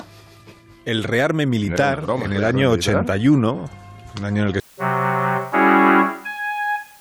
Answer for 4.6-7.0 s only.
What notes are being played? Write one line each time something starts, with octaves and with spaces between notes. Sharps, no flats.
C3 F#3
G3 C#4 E4 F#4 G#4
G#5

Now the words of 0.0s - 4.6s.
El rearme militar broma, en el el año militar. 81, un año en el que